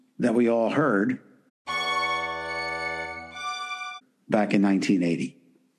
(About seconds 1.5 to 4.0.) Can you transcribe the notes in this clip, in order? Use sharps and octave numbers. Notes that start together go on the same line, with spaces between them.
E2 D5 F#5 C#6
C#7
F#5 D6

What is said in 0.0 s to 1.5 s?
that we all heard